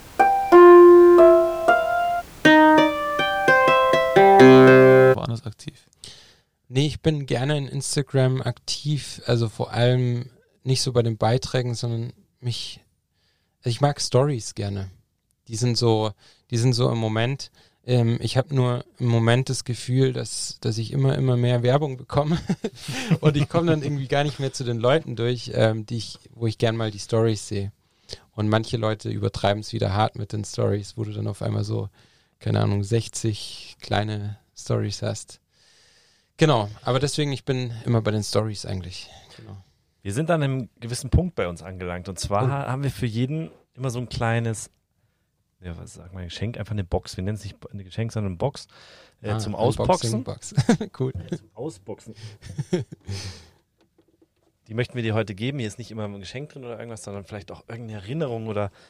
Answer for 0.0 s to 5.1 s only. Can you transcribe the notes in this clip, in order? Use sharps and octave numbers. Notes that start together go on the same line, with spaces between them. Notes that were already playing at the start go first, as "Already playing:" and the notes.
G5
F4
E5
F5
D#4
D5
G5
C5
E5
E5
G3
C3
C5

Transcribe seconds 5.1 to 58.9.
woanders aktiv? Nee, ich bin gerne in Instagram aktiv, also vor allem nicht so bei den Beiträgen, sondern mich, also ich mag Stories gerne. Die sind so, die sind so im Moment. Ähm, ich habe nur im Moment das Gefühl, dass, dass ich immer, immer mehr Werbung bekomme und ich komme dann irgendwie gar nicht mehr zu den Leuten durch, ähm, die ich, wo ich gern mal die Stories sehe. Und manche Leute übertreiben es wieder hart mit den Stories, wo du dann auf einmal so, keine Ahnung, 60 kleine Stories hast. Genau, aber deswegen, ich bin immer bei den Stories eigentlich. Genau. Wir sind an einem gewissen Punkt bei uns angelangt. Und zwar oh. haben wir für jeden immer so ein kleines, ja, was sagen wir, Geschenk, einfach eine Box. Wir nennen es nicht ein Geschenk, sondern eine Box äh, ah, zum Ausboxen. Box. cool. Ja, zum Ausboxen. Die möchten wir dir heute geben. Hier ist nicht immer ein Geschenk drin oder irgendwas, sondern vielleicht auch irgendeine Erinnerung oder